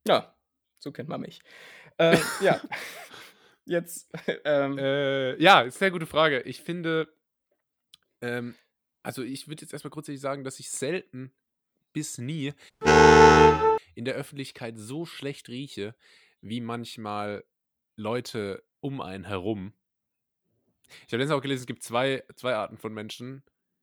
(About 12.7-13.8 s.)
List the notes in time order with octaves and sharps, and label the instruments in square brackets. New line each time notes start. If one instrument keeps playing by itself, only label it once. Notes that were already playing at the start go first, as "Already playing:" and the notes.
[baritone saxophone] D#2 [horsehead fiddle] A4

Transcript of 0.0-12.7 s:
Ja, so kennt man mich. Äh, ja. Jetzt, ähm, Äh, ja, ist eine sehr gute Frage. Ich finde, ähm, also ich würde jetzt erstmal grundsätzlich sagen, dass ich selten bis nie